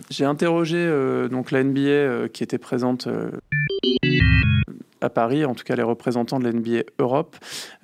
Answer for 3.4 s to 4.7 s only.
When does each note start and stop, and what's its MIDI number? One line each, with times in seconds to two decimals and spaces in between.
3.52 3.67 50
3.70 3.79 67
3.83 3.97 59
3.83 3.97 60
3.83 3.97 66
3.83 3.97 67
4.03 4.19 49
4.03 4.19 52
4.03 4.19 59
4.03 4.19 62
4.03 4.19 66
4.20 4.42 37
4.20 4.42 43
4.20 4.42 46
4.20 4.42 51
4.20 4.42 52
4.20 4.42 60
4.43 4.63 42
4.43 4.63 46
4.43 4.63 49
4.43 4.63 56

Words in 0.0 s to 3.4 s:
J'ai interrogé euh, donc la NBA qui était présente